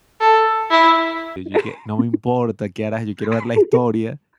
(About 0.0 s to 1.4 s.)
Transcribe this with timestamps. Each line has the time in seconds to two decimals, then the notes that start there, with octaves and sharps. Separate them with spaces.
0.21 A4
0.71 E4